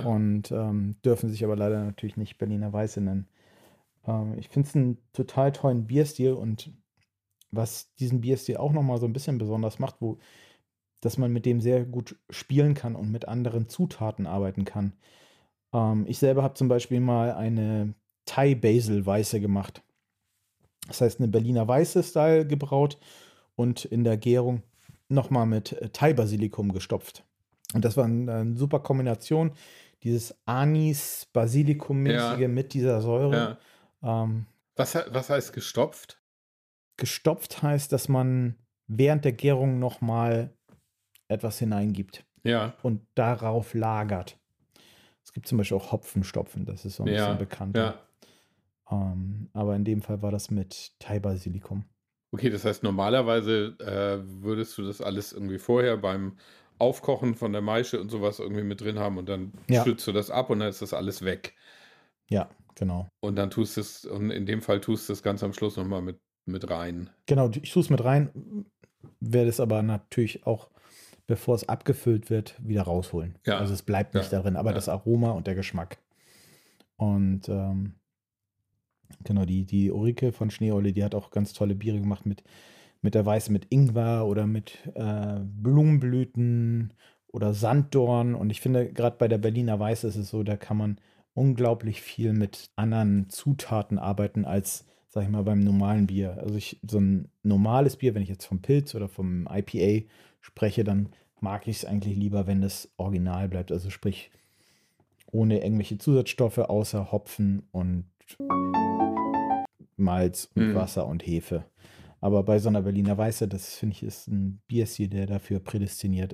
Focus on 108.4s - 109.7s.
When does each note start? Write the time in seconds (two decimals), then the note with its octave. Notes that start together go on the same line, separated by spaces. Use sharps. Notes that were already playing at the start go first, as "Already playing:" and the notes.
Already playing: C#4
108.49 F#2 C#6
108.74 A3 A5
109.00 E4 G5
109.17 B5
109.25 C#4
109.34 A5
109.50 G5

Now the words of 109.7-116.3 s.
Malz und Mhm. Wasser und Hefe. Aber bei so einer Berliner Weiße, das finde ich, ist ein Bierstil, der dafür prädestiniert